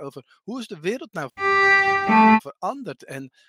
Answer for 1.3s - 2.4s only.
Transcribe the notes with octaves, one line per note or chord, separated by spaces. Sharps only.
G4
A3